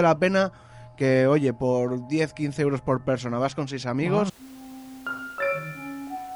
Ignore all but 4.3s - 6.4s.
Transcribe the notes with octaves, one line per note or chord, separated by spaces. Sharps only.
C4
F6
C#5 E6 A6 D7
D#3
C#4
F#5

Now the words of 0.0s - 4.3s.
la pena que, oye, por 10, 15 euros por persona vas con seis amigos,